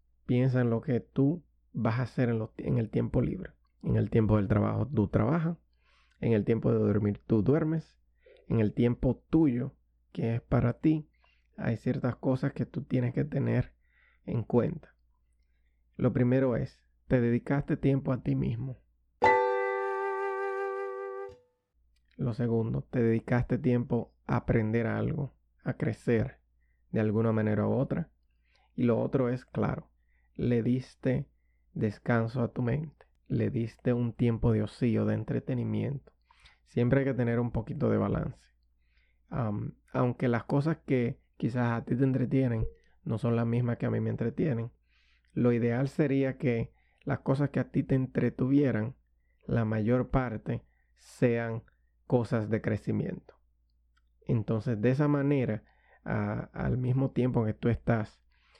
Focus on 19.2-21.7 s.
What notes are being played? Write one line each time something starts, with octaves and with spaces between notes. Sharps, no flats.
G4 B4 A5 B6